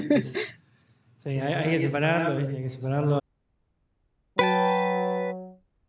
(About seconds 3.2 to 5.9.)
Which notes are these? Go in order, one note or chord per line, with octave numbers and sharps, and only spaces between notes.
F#3 B4 G5 A5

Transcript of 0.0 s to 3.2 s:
sí, hay, que separarlo, hay que separarlo.